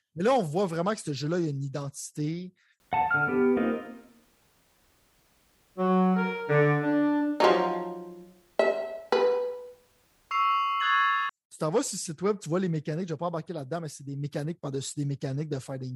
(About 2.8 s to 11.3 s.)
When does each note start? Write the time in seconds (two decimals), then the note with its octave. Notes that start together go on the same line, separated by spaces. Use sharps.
2.93 F#5 A5
3.11 D3 F6
3.28 B3 G4
3.57 A#3 C4 D#4 F4
5.77 F#3
6.16 A#4
6.48 D3
6.82 D4
7.40 F3 F#3 D#4
8.59 E5
9.12 B4
10.31 C#6 E6 C7 F7
10.80 C#6 D#6 F#6 G#6 A6 F#7